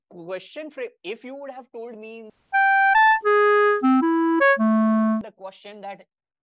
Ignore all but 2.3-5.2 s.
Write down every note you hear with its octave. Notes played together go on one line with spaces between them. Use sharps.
G5
A5
G#4
C4
E4
C#5
A3